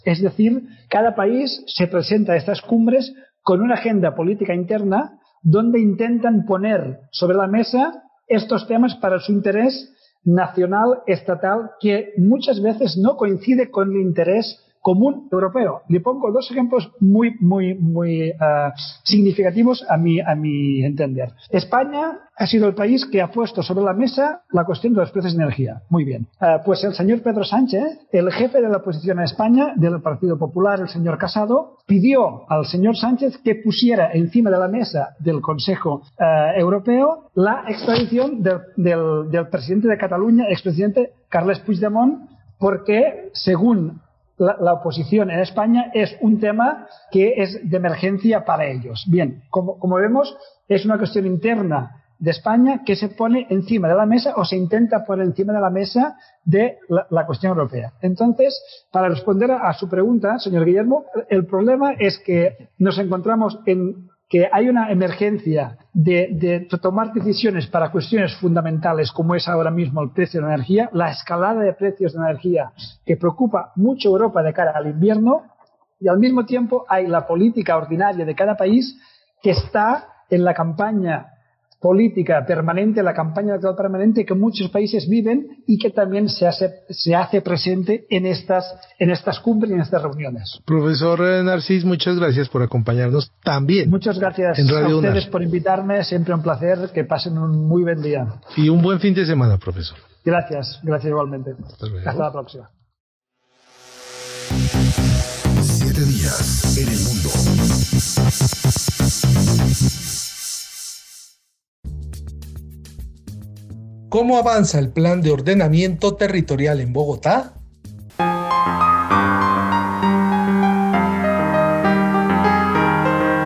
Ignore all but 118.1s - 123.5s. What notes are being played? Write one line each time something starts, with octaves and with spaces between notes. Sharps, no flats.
F3 G#5
C6
F2
D#6
G2 D6
C6
G2
A#5
G3 A#5
G#5
G3
G5
F2 F5
D#5
D#3
D#5
G3 G4
G4
F2
G#4
D#3 A#4
C5
D#3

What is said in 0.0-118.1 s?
Es decir, cada país se presenta a estas cumbres con una agenda política interna donde intentan poner sobre la mesa estos temas para su interés nacional, estatal, que muchas veces no coincide con el interés común europeo. Le pongo dos ejemplos muy, muy, muy uh, significativos a mi, a mi entender. España ha sido el país que ha puesto sobre la mesa la cuestión de los precios de energía. Muy bien. Uh, pues el señor Pedro Sánchez, el jefe de la oposición a España, del Partido Popular, el señor Casado, pidió al señor Sánchez que pusiera encima de la mesa del Consejo uh, Europeo la extradición del presidente de Cataluña, expresidente Carles Puigdemont, porque, según la, oposición en España es un tema que es de emergencia para ellos. Bien, como, vemos, es una cuestión interna de España que se pone encima de la mesa o se intenta poner encima de la mesa de la, cuestión europea. Entonces, para responder a, su pregunta, señor Guillermo, el problema es que nos encontramos en que hay una emergencia de, tomar decisiones para cuestiones fundamentales como es ahora mismo el precio de la energía, la escalada de precios de energía que preocupa mucho Europa de cara al invierno y al mismo tiempo hay la política ordinaria de cada país que está en la campaña política permanente, la campaña electoral permanente que muchos países viven y que también se hace, se hace presente en estas, en estas cumbres y en estas reuniones. Profesor Narcis, muchas gracias por acompañarnos también. Muchas gracias a ustedes por invitarme, siempre un placer, que pasen un muy buen día. Y un buen fin de semana, profesor. Gracias, gracias igualmente. Hasta, la próxima. ¿Cómo avanza el plan de ordenamiento territorial en Bogotá?